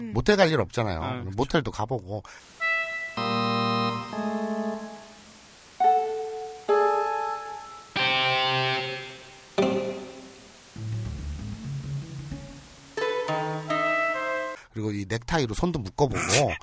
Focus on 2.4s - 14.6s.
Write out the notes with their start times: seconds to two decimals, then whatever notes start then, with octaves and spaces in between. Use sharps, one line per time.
2.61 E5
3.17 A#2 G3 A#3 C6 D#6 E6
4.13 G#3 A3
5.80 A4 F#5
6.69 G#4 A4 D5 G#5
7.97 G4 C5
9.58 G3 C4
10.76 A2
10.92 F#3
11.05 D2
11.18 D2
11.39 G#1
11.52 A3
11.64 C#3
11.84 C#3
12.01 E3
12.18 D3
12.31 C#4
12.97 A4 B4
13.28 D#3
13.70 D#4 E5
14.15 C5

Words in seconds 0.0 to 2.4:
모텔 갈 일 없잖아요. 음. 모텔도 가보고